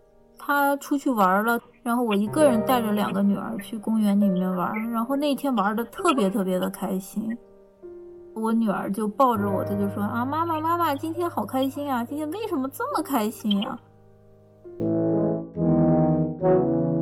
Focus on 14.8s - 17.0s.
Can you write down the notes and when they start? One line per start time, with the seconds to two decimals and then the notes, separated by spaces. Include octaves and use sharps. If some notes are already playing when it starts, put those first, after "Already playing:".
Already playing: A1 A2 E3
15.12 G#3
15.56 E2 D#3 G#3
16.40 E2 C#3 E3 F#3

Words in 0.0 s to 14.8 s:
他出去玩了，然后我一个人带着两个女儿去公园里面玩，然后那天玩的特别特别的开心。我女儿就抱着我，她就说：“啊，妈妈，妈妈，今天好开心啊！今天为什么这么开心呀？”